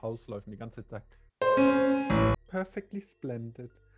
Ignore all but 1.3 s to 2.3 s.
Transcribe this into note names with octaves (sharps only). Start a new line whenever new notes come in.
C5
C#4
A1